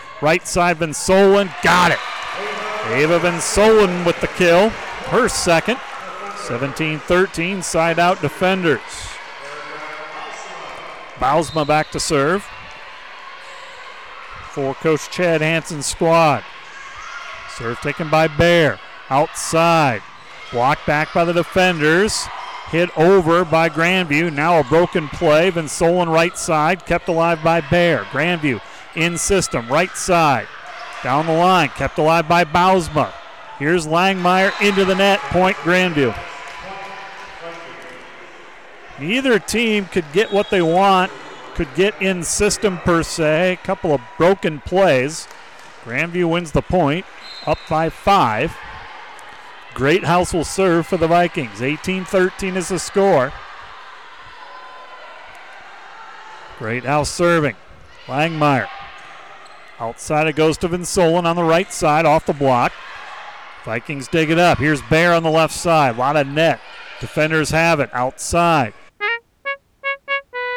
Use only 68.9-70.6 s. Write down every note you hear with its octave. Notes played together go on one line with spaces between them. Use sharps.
G#4
A#4
C#5
C#5
C#5
B4